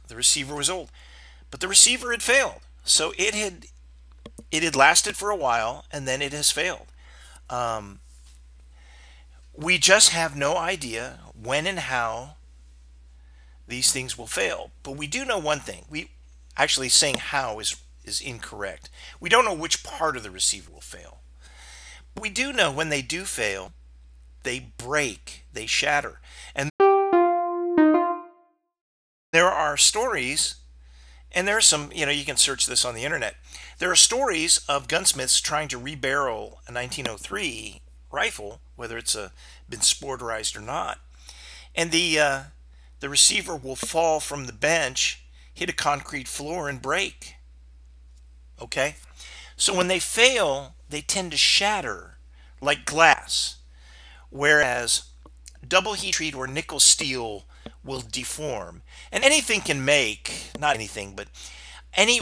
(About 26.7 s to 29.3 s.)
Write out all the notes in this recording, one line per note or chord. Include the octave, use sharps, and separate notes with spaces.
G4
F4
D#4
F4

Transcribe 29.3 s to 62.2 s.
there are stories, and there are some, you know, you can search this on the internet. There are stories of gunsmiths trying to rebarrel a 1903 rifle, whether it's a, been sporterized or not. And the, uh, the receiver will fall from the bench, hit a concrete floor, and break. Okay? So when they fail, they tend to shatter like glass, whereas double heat treat or nickel steel will deform. And anything can make, not anything, but any